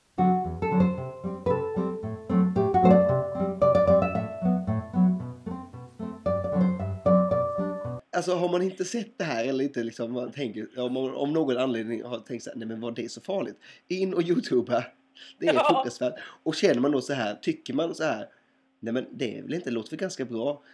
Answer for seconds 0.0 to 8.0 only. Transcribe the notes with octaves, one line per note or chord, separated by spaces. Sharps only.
D3 F#3 C4 F#4
E2
A4
D3 F#3 C4
C5
C3
G3 C4
B4
C3 A4
G3 C4
A2
F#3 A3 C4
A2 G4
F#4
F#3 A3 C4 C5
D5
C3
G3 C4
C3 D5
D5
G3 C4 D5
E5
A2 E5
F#3 B3
A2
F#3 B3
B2
A3
C4
B2
A3 C4
G2 D5
D5
D3 F#3 C4
C5
G2 E5
D3 F#3 C4 D5
B2 D5
G3 D4
B2